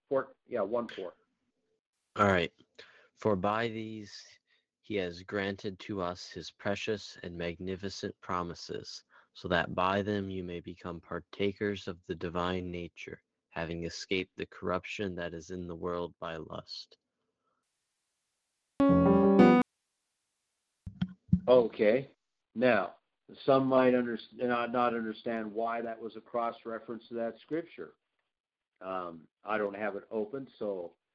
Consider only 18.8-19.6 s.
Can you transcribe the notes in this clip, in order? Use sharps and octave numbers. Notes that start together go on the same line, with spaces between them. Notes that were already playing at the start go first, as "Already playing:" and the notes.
Already playing: C#4
F1
G3
G3
F3 B3